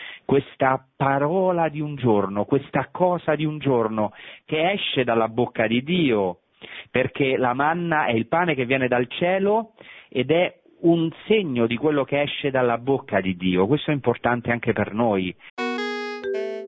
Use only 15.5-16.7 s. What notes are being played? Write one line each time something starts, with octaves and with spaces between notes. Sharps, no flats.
B3 F#4 A#4
G#4
G4 B4
A3